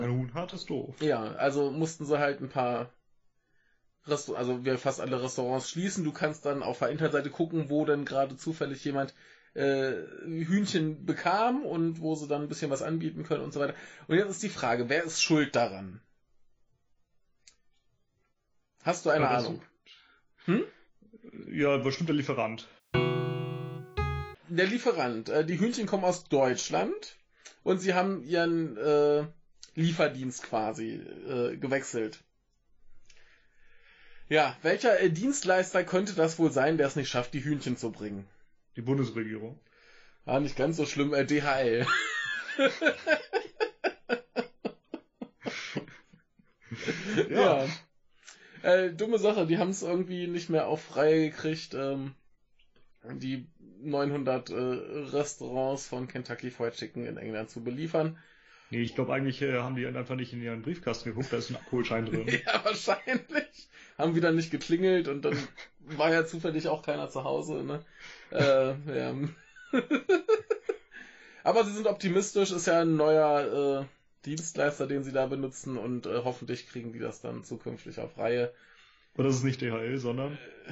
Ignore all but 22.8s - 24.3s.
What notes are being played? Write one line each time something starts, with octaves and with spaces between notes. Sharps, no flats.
C3 D#3 E3 B3 F#4
D#2 C#3 G#4